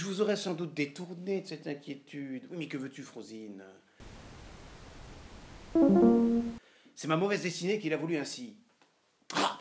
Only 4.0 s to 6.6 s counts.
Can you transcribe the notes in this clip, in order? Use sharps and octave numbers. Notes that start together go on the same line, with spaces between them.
E4
C#4
G3
F4
A#3